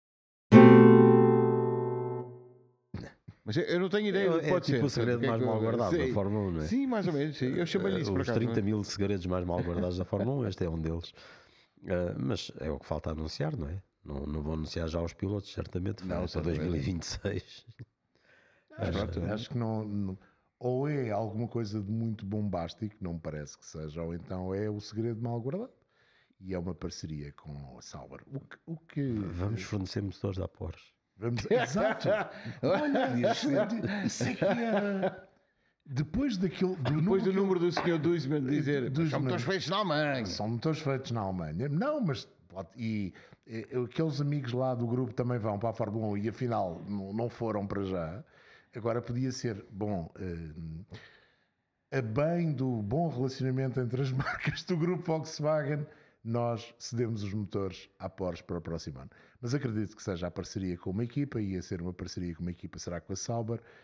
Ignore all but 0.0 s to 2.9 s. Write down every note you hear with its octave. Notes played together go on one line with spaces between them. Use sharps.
B2 A3 C4 G4 F#5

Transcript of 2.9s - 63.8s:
Mas eu, não tenho ideia do que É pode tipo ser. o segredo portanto, mais é mal guardado da. Fórmula 1, não é? Sim, mais ou menos. Sim. Eu chamo-lhe isso Uh, Os acaso. 30 não é? mil segredos mais mal guardados da Fórmula 1, este é um deles. Uh, mas é o que falta anunciar, não é? Não, não vou anunciar já os pilotos, certamente. Não, para certamente. 2026. Acho, Pronto. acho que não, não- Ou é alguma coisa de muito bombástico, não me parece que seja, ou então é o segredo mal guardado. E é uma parceria com a Sauber. O que. O que Vamos fornecer motores à Porsche. Vamos, exato. Olha, isso, é- isso é que era. Depois daquilo. Do Depois do número número do Sr. Duisman dizer Duisman. são motores feitos na Alemanha. São motores feitos na Alemanha. Não, mas pode- e, e, aqueles amigos lá do grupo também vão para a Fórmula 1 e afinal não, não foram para já. Agora podia ser, bom, eh, a bem do bom relacionamento entre as marcas do grupo Volkswagen, nós cedemos os motores à Porsche para o próximo ano. Mas acredito que seja a parceria com uma equipa, e a ser uma parceria com uma equipa será com a Sauber,